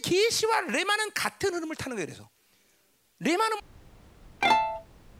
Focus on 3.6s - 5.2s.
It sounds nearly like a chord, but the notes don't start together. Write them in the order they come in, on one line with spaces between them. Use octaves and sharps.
G5 F5 E5 A5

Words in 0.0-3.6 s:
계시와 레마는 같은 흐름을 타는 거예요. 그래서 레마는